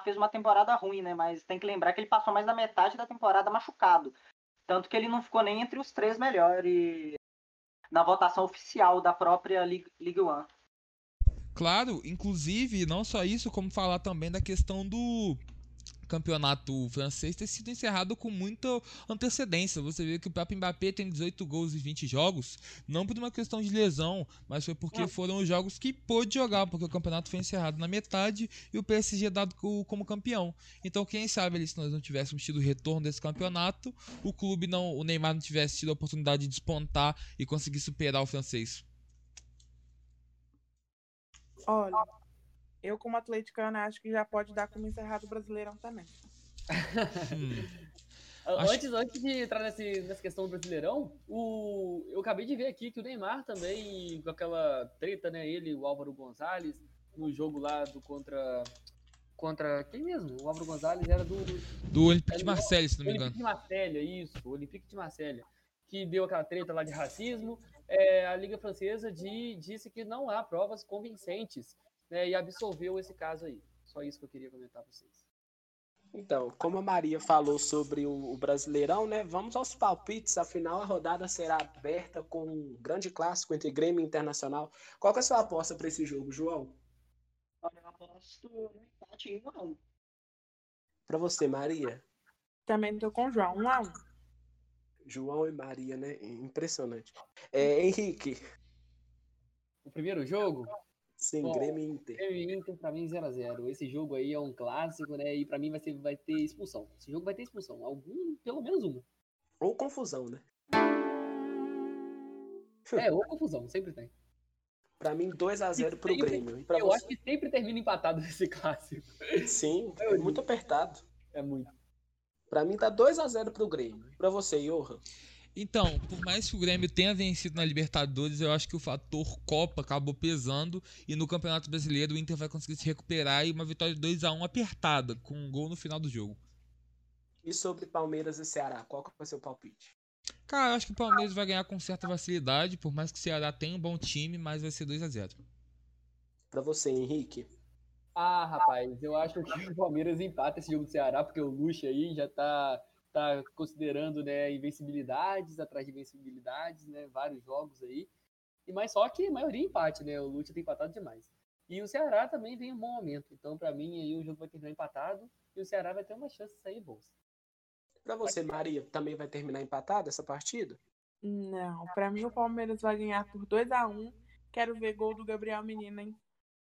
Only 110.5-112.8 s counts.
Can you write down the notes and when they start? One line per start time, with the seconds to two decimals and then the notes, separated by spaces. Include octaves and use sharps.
110.73 A3 C#4 D4 E4 F4 G4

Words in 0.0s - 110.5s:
fez uma temporada ruim, né? Mas tem que lembrar que ele passou mais da metade da temporada machucado. Tanto que ele não ficou nem entre os três melhores na votação oficial da própria Ligue One. Claro, inclusive, não só isso, como falar também da questão do campeonato francês ter sido encerrado com muita antecedência. Você vê que o próprio Mbappé tem 18 gols em 20 jogos, não por uma questão de lesão, mas foi porque foram os jogos que pôde jogar, porque o campeonato foi encerrado na metade e o PSG é dado como campeão. Então, quem sabe ali, se nós não tivéssemos tido o retorno desse campeonato, o clube não, o Neymar não tivesse tido a oportunidade de despontar e conseguir superar o francês. Olha, eu, como atleticana, acho que já pode dar como encerrado o Brasileirão também. hum. Antes, antes de entrar nesse, nessa questão do Brasileirão, o, eu acabei de ver aqui que o Neymar também, com aquela treta, né? Ele o Álvaro Gonzalez, no jogo lá do contra. Contra quem mesmo? O Álvaro Gonzalez era do. Do Olympique de Marseille, se não me engano. Olympique de Marseille, isso, o Olympique de Marseille. Que deu aquela treta lá de racismo. É, a Liga Francesa de, disse que não há provas convincentes né, e absolveu esse caso aí. Só isso que eu queria comentar para vocês. Então, como a Maria falou sobre o, Brasileirão, né? Vamos aos palpites. Afinal, a rodada será aberta com um grande clássico entre Grêmio e Internacional. Qual é a sua aposta para esse jogo, João? Olha, eu aposto no empate em 1 a 1. Para você, Maria? Também estou com o João, 1 a 1. João e Maria, né? Impressionante. É, Henrique. O primeiro jogo? Sim, Bom, Grêmio Inter. Grêmio Inter pra mim 0x0. Esse jogo aí é um clássico, né? E pra mim vai, ser, vai ter expulsão. Esse jogo vai ter expulsão. Algum, pelo menos uma. Ou confusão, né?